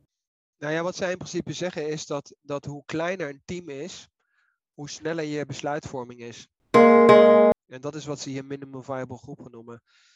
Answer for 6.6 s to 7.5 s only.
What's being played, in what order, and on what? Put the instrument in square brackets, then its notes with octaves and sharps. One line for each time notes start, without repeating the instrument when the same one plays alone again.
[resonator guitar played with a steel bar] G#3 [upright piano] A#3
[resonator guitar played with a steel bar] G#3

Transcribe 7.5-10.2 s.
En dat is wat ze hier minimum viable groep noemen.